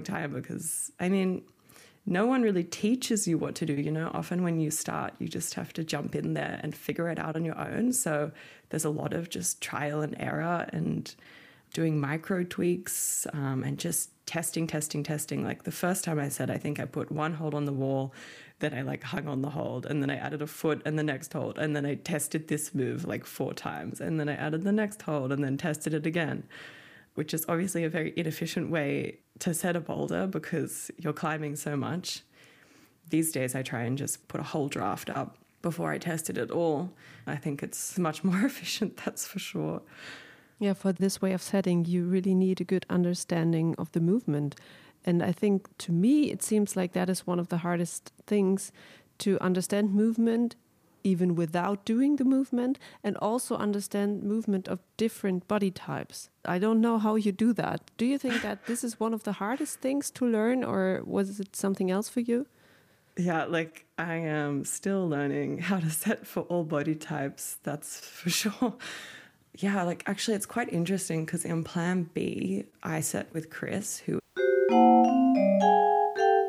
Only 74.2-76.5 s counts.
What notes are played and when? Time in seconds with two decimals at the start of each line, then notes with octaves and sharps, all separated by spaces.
74.37 F#4 G4 C5
74.69 A#3 E4 C5 F#5 A5
75.04 C4 F5
75.35 G3 D5 D#5
75.60 G#4 F5 G5 G#5
76.16 G4 A4 F5 G5